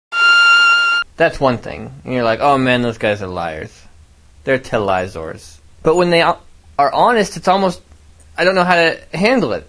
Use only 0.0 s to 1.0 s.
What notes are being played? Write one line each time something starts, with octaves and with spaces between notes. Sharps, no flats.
F6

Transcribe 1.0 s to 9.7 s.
That's one thing, and you're like, "Oh man, those guys are liars. They're telizors." But when they are honest, it's almost I don't know how to handle it.